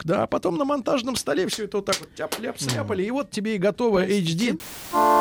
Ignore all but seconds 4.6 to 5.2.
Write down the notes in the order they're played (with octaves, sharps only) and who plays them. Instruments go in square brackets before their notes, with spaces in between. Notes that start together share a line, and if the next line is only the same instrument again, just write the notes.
[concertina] A3 D4 F4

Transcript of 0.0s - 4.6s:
да, а потом на монтажном столе все это вот так вот тяп-ляп сняпали, и вот тебе и готово HD